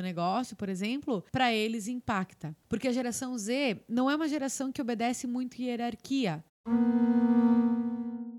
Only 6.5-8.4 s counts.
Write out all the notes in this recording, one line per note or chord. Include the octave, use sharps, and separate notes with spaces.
A#3 B3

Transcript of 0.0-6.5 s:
negócio, por exemplo, para eles impacta. Porque a geração Z não é uma geração que obedece muito hierarquia.